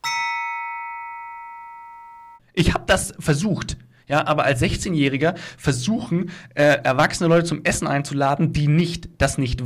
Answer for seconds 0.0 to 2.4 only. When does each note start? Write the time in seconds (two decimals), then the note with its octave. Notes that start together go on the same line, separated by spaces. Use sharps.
0.04 A#5 E6 B6 C#7 D#7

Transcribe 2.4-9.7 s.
Ich habe das versucht. Ja, aber als 16-Jähriger versuchen, äh, erwachsene Leute zum Essen einzuladen, die nicht, das nicht